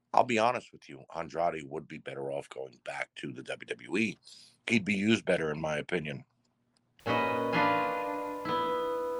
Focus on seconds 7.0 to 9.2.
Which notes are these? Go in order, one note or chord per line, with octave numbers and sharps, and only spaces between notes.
A#2 C#4 F#4 B4 D#5
D4 F4 B4 D#5 F5 G#5
B3 E4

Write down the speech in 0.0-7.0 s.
I'll be honest with you, Andrade would be better off going back to the WWE. He'd be used better, in my opinion.